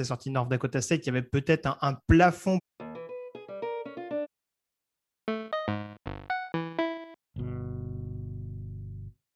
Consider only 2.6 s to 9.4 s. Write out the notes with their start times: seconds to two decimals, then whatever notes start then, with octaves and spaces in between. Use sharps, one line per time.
2.80 D#2
2.95 E3
3.09 B4
3.35 G#4
3.48 G3
3.62 A#4
3.85 C#4
3.97 F4
4.11 D4
5.28 A3
5.53 D#5
5.68 G#2
6.06 G1
6.30 F#5
6.54 E3
6.79 E4
7.36 G1 B2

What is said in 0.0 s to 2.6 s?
sorti de North Dakota State, il y avait peut-être un, plafond